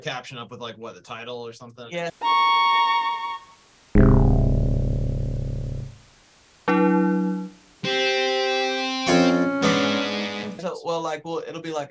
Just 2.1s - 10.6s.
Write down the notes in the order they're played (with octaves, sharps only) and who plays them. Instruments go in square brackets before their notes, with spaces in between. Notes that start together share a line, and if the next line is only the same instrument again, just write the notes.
[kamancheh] A#5 C#6
[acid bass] D1 [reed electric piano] G#2 C3
[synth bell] F#3 D4 E4
[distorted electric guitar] C4 [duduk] G4
[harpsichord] F2 F4 C#6 [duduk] C#4
[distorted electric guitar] G#2 [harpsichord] B3 D4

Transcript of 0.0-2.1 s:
caption up with like what the title or something? yeah.